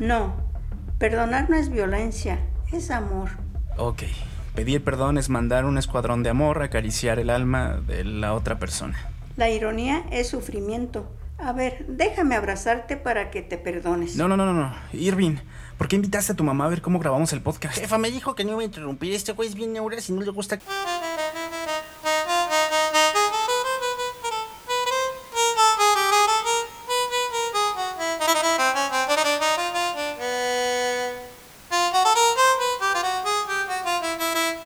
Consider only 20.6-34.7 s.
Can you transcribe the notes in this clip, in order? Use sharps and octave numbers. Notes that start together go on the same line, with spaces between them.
G4
F4
E4
D#4
E4
E4
D#4
D#4
F4
D#4
D#4
D#4
G#4
A4
B4
C5
B4
B4
A#4
A4
B4
B4
C5
A#4
A4
G#4
G4
G#4
A4
A#4
B4
B4
A#4
G#4
F#4
E4
D#4
E4
D#4
E4
C4
C#4
C4
D4
D#4
D4
D#4
F4
F4
D4
B3
F4
F#4
A4
A#4
C5
B4
G4
F4
F#4
G#4
G4
F#4
F4
E4
E4
E4